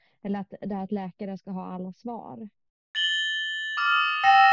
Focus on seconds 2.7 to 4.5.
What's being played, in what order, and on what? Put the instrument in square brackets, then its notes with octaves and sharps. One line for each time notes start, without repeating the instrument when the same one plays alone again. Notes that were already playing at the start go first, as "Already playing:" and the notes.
[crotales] A6 F#7 G7
D6 D#6 F6
[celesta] G5 [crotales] E6 A#6 E7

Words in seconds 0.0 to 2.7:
eller att, det att läkare ska ha alla svar.